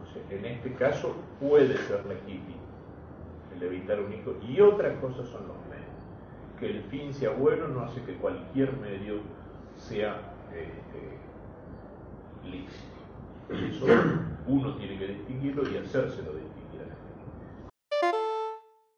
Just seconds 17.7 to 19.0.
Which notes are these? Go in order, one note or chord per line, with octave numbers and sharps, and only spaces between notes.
D5
F4
A4